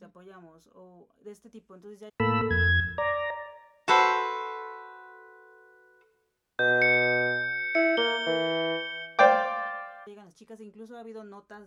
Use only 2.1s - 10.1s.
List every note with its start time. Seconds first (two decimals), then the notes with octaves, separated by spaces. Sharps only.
2.20 A2 A#3 A4 B5 E6
2.51 F2 G#6
2.98 D5 A#5
3.88 F#4 A4 B4 C5
6.59 B2 G6
6.82 C#7
7.75 E4 C#7
7.97 A#3 G7
8.27 E3
9.19 C5 D5 F5 G5 D6